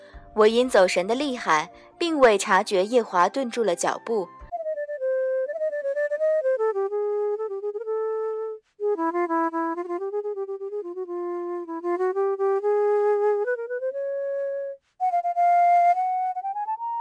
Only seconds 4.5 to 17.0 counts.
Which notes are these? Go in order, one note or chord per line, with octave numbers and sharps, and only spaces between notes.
F5
E5
D#5
D5
D5
C5
D5
E5
D#5
D5
C#5
D5
D5
D#5
C5
A4
G4
G#4
A4
G4
G#4
G#4
A#4
A4
G#4
E4
F4
E4
E4
F4
F#4
F4
G4
G#4
G#4
G4
G4
G4
G#4
F4
F#4
F4
E4
F4
F#4
G4
G4
G#4
B4
A#4
B4
C5
C#5
F#5
F5
F5
F5
F#5
F#5
G5
G#5
A5
A#5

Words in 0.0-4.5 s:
我因走神的厉害，并未察觉夜华顿住了脚步，